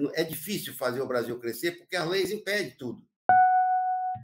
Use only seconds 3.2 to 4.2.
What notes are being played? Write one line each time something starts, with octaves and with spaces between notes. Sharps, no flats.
F#5